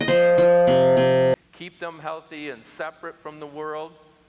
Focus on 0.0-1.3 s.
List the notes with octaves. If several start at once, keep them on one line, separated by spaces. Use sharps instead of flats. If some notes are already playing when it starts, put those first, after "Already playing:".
D#5
F3 C5
F3
C3
C3